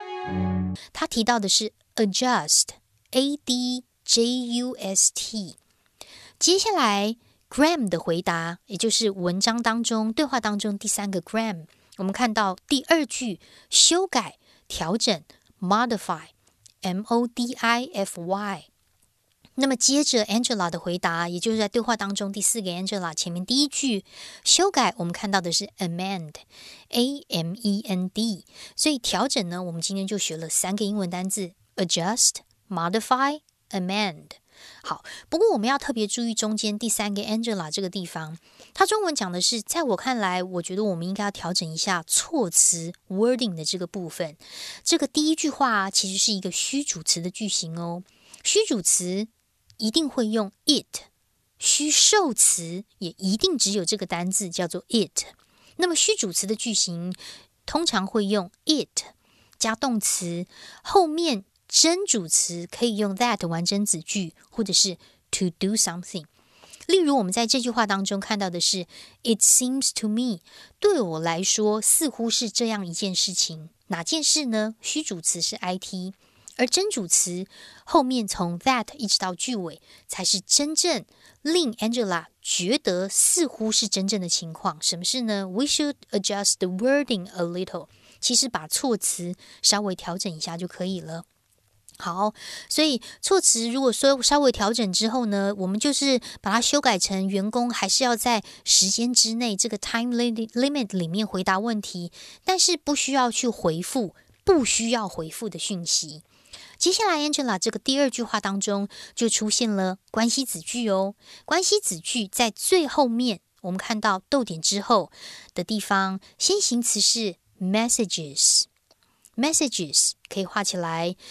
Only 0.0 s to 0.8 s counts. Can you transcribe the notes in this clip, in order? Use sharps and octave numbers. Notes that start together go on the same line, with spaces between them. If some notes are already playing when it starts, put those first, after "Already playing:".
Already playing: F#4 G#4
F#2 D3 F#3